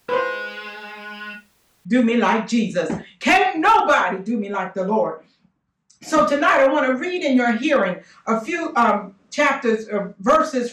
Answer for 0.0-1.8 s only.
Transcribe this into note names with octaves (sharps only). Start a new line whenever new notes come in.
G#3 B4 C5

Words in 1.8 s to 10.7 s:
do me like Jesus. Can't nobody do me like the Lord. So tonight I want to read in your hearing a few um, chapters or verses